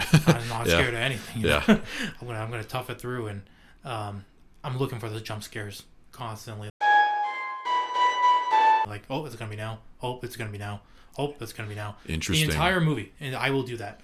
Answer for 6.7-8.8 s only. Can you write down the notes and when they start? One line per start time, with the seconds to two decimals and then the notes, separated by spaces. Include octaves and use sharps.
6.81 G#5
7.24 C6
7.66 B5
7.95 B5
8.23 B5
8.52 A5